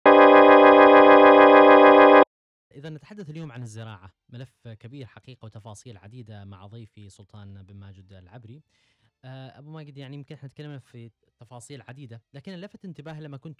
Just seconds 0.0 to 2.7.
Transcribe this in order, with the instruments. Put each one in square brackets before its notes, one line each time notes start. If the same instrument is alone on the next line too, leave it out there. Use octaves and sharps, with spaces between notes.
[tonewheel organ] D4 G4 B4 C5 D#5 G#5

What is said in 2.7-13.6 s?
إذا نتحدث اليوم عن الزراعة. ملف كبير حقيقة وتفاصيل عديدة مع ضيفي سلطان بن ماجد العبري. آه، أبو ماجد يعني يمكن إحنا تكلمنا في تفاصيل عديدة لكن لفت انتباهي لما كنت